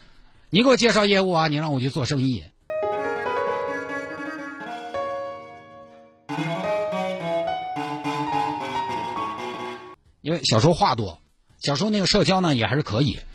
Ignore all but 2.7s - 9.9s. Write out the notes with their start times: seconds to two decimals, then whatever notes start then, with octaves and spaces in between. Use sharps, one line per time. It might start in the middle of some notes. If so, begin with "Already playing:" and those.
Already playing: D#5
2.83 G#4
2.92 B3
2.97 C#4
3.04 A#4
3.16 A#3
3.25 B3 B4
3.37 C#5
3.47 G#3 B4
3.68 C#4
3.89 C#4
4.10 D#4
4.18 C#4
4.25 D#4
4.38 C#4
4.60 G#3
4.66 A#3
4.94 C#5
6.29 C#3
6.37 D#3
6.46 E3
6.55 F#3
6.63 G#3 D#5
6.92 F#3
7.20 E3
7.47 F#5
7.76 C#3
8.04 C#3
8.27 A#5
8.32 C#3 G#5
8.60 B2
8.75 A#5
8.89 A#2
8.96 G#2
9.03 A#2
9.16 G#2 C#6
9.38 A#2
9.54 G#2
9.59 A#2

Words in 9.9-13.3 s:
因为小时候话多，小时候那个社交呢也还是可以，